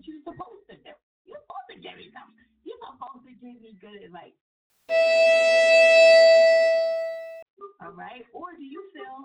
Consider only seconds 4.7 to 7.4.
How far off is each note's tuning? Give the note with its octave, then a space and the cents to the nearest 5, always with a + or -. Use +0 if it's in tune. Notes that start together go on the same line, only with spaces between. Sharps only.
E5 -5